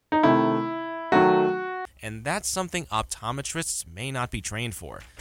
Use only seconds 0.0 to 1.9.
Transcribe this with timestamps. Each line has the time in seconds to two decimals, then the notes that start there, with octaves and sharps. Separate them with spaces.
0.12 D#4
0.23 C3 D#3 A3 E4
1.12 D#3 F#3 A3 F#4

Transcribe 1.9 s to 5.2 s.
and that's something optometrists may not be trained for.